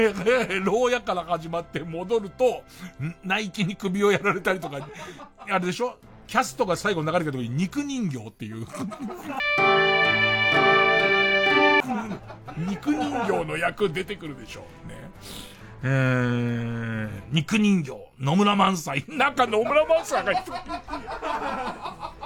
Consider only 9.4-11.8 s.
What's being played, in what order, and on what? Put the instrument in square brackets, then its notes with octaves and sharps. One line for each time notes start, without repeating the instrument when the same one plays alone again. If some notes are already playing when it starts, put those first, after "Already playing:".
Already playing: [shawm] D5
[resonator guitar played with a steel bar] E3 A3 G4
A2
E3 A3 G4
G3
D4 G4